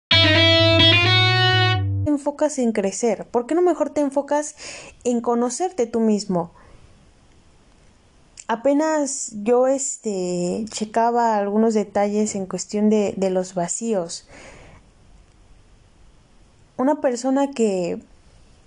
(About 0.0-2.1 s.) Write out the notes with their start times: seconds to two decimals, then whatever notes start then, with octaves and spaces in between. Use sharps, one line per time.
0.12 G2 E4
0.24 D#4
0.35 E4
0.59 G#2
0.71 G2
0.80 G#2 E4
0.93 F4
1.02 G#2
1.06 A2 F#4
1.29 A#2
1.52 A2
1.75 G2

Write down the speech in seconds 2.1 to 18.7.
enfocas en crecer? ¿Por qué no mejor te enfocas en conocerte tú mismo? Apenas yo este checaba algunos detalles en cuestión de, de los vacíos. Una persona que